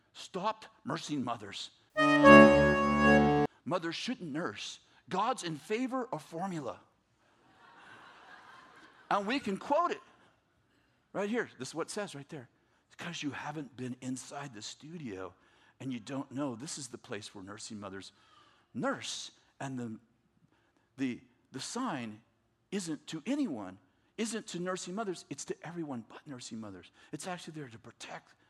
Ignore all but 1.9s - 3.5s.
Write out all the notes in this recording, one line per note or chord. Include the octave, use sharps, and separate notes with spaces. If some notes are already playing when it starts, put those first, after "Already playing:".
D3 D#5
D2 C#5
D2
D2
D3